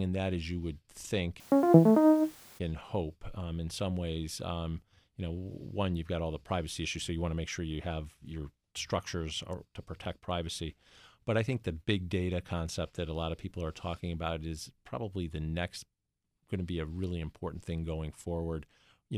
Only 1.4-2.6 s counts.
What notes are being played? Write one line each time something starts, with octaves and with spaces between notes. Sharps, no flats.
C#4
F4
E3
A3
D#4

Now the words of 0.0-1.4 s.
in that as you would think